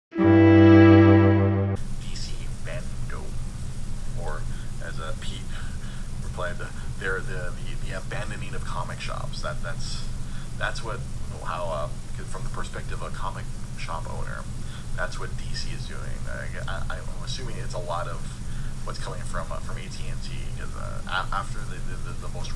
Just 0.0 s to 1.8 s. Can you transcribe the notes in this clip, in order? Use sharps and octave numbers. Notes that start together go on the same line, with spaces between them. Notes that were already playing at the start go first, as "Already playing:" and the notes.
G2 E4